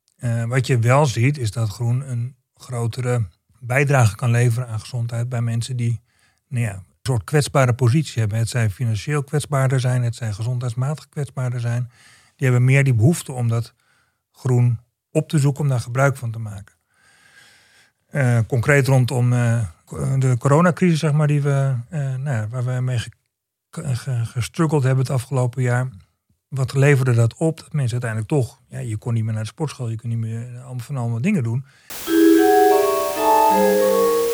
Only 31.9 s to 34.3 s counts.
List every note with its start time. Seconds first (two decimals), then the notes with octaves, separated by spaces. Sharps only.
32.07 E4 G4 G#4
32.35 G4 G#4 F#5
32.70 D5 E5 A#5 C#6
33.16 D#4 A4 E5 G#5 A5
33.50 G3 G#4 C5
33.78 A#4 C#6